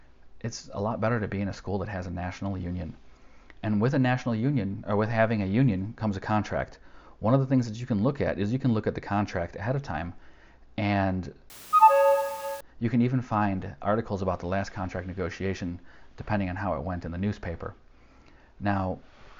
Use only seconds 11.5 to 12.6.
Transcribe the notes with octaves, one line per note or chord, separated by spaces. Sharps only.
D#6
A5
C#5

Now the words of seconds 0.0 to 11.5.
it's a lot better to be in a school that has a national union. And with a national union, or with having a union, comes a contract. One of the things that you can look at is you can look at the contract ahead of time, and